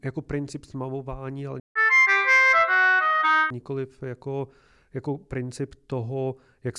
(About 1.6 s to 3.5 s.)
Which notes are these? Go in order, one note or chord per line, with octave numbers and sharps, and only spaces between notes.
A4
C6
G4
C5
E5
F#4
D#5
D#4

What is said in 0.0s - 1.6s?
jako princip smavování, ale